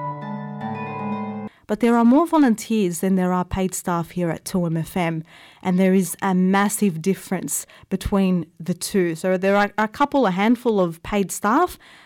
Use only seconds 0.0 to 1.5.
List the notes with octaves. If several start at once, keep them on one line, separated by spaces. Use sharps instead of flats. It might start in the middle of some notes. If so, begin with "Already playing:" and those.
Already playing: D3 B5
G#3 A5
A2 A5
B4
C5
G#3
C5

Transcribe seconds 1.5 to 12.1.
but there are more volunteers than there are paid staff here at 2MFM. And there is a massive difference between the two. So there are a couple, a handful of paid staff,